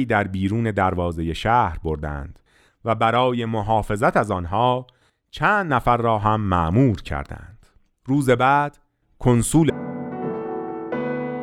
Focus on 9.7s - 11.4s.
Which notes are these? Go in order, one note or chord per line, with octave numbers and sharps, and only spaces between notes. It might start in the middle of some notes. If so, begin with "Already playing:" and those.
Already playing: F#1 E2 D3 B3 D4
F#4
A1 A2 E3 A3 A4
A4
F#4
A4
D2 D3 B3 B4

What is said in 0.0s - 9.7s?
در بیرون دروازه شهر بردند و برای محافظت از آنها چند نفر را هم معمور کردند. روز بعد کنسول